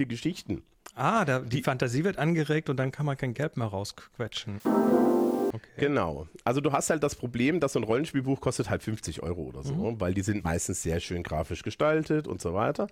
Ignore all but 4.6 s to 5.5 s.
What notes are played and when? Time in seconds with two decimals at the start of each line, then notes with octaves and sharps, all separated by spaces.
4.65 A3 B3 C4 D#4 G4 A4
4.88 B3 F4
5.05 D4
5.34 G4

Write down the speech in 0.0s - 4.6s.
Geschichten. Ah, da, die, Fantasie wird angeregt und dann kann man kein Geld mehr rausquetschen.